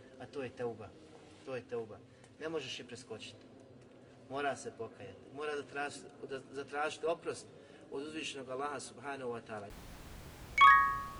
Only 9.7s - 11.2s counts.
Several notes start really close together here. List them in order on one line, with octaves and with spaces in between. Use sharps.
C#7 C#6 D#6 G#6 A#6